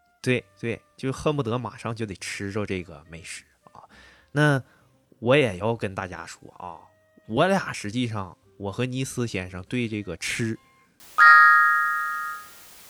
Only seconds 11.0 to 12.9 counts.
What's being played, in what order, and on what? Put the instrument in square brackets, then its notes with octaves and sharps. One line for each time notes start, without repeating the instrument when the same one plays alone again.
[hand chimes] D#6 F6 G#6 A#6